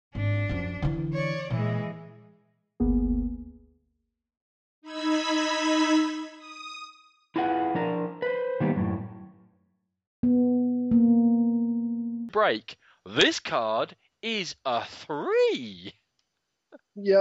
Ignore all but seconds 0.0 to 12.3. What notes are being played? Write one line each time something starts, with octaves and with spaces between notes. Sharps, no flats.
G#1 D4
F#2 F3
D3 E3
C#5 D5
A#2 E3 G#3
G1 D2 A#3 B3 G#4
D#4 B5 E6 G#6 B6
D#6
E4 F4 G#4 B4 F#5
F3 D4 A#4
B4 C5
D#3 G3 A#3 B3
F#2 A2
B3
A#3